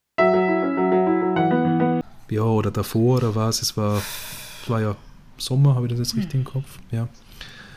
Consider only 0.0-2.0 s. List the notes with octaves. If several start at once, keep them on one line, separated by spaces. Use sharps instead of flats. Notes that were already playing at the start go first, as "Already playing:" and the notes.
F#3 E5
F#3
E4
C#4
F#3
F#3
E4
F#3
E3 F#5
B3
E3
B3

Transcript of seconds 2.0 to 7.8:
Ja, oder davor oder was. Es war, es war ja Sommer, habe ich das jetzt hm. richtig im Kopf? Ja.